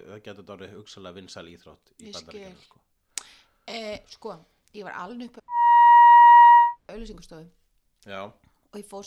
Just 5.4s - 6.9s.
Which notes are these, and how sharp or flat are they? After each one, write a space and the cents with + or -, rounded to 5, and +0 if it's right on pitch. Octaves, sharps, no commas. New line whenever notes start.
A#5 +35